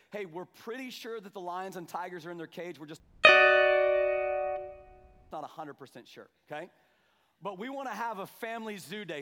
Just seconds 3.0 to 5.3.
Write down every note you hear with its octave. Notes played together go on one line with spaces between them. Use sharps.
F#4 D5 D#5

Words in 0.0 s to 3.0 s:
hey, we're pretty sure that the lions and tigers are in their cage, we're just